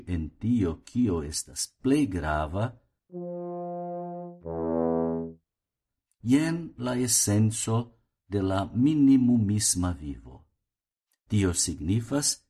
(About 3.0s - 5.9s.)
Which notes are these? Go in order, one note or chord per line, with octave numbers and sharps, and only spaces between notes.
F3
E2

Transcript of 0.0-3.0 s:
en tio cio estas plei grava,